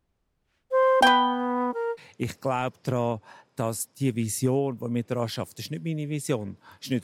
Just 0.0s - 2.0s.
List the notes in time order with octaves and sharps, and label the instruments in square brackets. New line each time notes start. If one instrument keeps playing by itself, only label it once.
[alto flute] C5
[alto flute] B3 [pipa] B4 G5
[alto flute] A#4